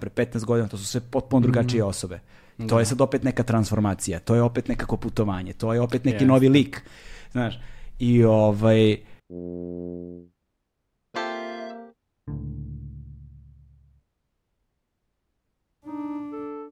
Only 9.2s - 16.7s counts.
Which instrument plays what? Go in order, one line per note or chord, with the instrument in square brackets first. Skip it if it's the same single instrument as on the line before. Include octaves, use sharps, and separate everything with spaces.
[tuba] F2
[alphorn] A#3 [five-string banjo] C4 G4 A4 [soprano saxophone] F4 [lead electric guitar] E5
[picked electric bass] C#2 A2 D3
[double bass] D4 [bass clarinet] D#4
[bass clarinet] A4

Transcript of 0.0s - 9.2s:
pre 15 godina, to su sve potpuno drugačije osobe. To je sad opet neka transformacija, to je opet nekako putovanje, to je opet neki Jeste. novi lik, znaš, i ovaj,